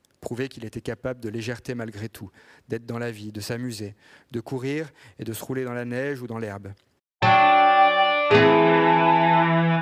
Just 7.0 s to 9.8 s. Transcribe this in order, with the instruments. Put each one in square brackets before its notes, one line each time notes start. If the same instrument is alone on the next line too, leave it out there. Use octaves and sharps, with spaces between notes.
[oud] F#3 [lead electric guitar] D5 A5 [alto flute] G5
[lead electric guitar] E3 [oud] C4 G#4 [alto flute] A5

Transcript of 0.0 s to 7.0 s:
prouver qu'il était capable de légèreté malgré tout, d'être dans la vie, de s'amuser, de courir et de se rouler dans la neige ou dans l'herbe.